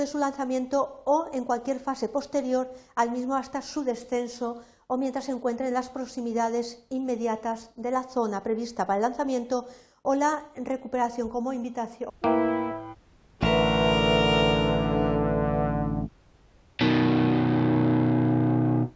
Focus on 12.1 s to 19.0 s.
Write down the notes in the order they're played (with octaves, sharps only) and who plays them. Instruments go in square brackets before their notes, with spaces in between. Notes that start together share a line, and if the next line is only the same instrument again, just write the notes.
[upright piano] A2 B4 G5 [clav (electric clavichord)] A#3 [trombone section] E4
[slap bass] A1 [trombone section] D3 [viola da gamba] A#4 [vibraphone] B4 E5
[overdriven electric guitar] B2 D#3